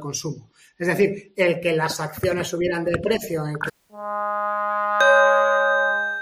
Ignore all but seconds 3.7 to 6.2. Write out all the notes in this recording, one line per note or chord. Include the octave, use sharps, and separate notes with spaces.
G#3
C#5 G6